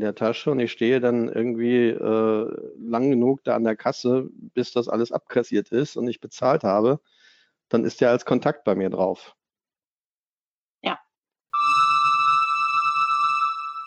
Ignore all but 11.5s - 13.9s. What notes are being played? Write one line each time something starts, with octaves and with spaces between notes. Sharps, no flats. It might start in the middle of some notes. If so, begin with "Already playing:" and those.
D6 E6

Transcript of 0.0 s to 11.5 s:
der Tasche und ich stehe dann irgendwie äh, lang genug da an der Kasse, bis das alles abkassiert ist und ich bezahlt habe, dann ist der als Kontakt bei mir drauf. Ja.